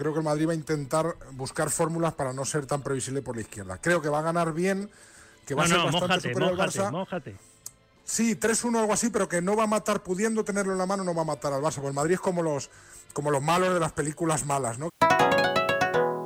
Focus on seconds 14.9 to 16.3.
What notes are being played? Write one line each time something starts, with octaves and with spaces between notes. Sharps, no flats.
E4
F#4
B2 F#3 C#4 G#4
C#5
G#5
F#5
E5
C#5
F#4
E3 G#3 B3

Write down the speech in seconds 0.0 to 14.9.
Creo que el Madrid va a intentar buscar fórmulas para no ser tan previsible por la izquierda. Creo que va a ganar bien, que va no, a ser no, bastante mójate, superior al Barça. mójate. Sí, 3-1 algo así, pero que no va a matar, pudiendo tenerlo en la mano, no va a matar al Barça. Porque el Madrid es como los, como los malos de las películas malas, ¿no?